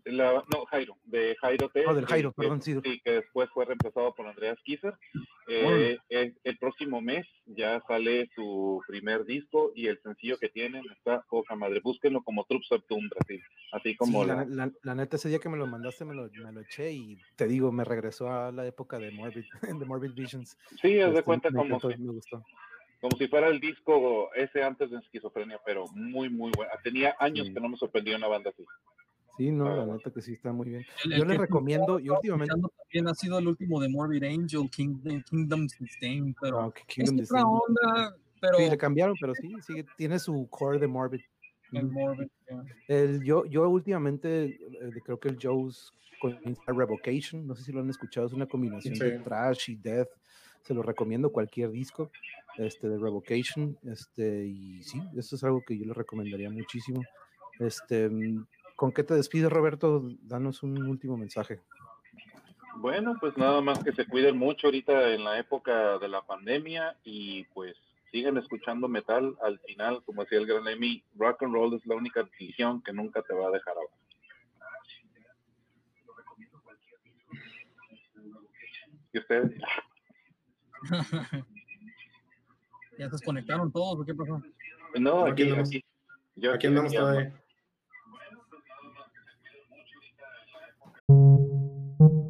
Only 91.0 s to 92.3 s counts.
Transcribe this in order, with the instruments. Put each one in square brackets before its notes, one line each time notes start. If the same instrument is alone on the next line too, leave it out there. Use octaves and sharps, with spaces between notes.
[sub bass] C#3
D#3